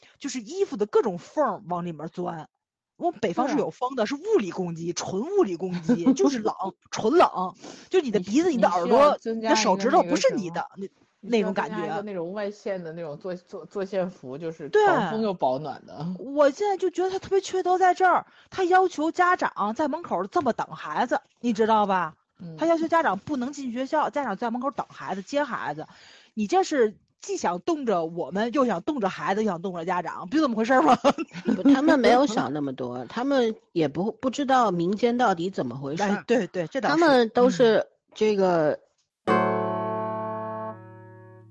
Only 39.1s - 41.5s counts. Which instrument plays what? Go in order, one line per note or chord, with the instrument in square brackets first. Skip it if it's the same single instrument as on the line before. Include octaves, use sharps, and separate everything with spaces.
[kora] A2 C5 [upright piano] F#3 F#5 C#6 [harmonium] A3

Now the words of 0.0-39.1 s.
就是衣服的各种缝儿往里面钻。我们北方是有风的，是物理攻击，纯物理攻击，就是冷，纯冷，就你的鼻子、你你的耳朵、增你的手指头不是你的那种感觉。那种外线的那种做做做线服，就是对防风又保暖的。我现在就觉得他特别缺德在这儿，他要求家长在门口这么等孩子，你知道吧？嗯他要求家长不能进学校，家长在门口等孩子接孩子，你这是既想冻着我们，又想冻着孩子，又想冻着家长，不就这么回事儿吗？他们没有想那么多，他们也不不知道民间到底怎么回事哎。，对对，这倒他们都嗯是这个、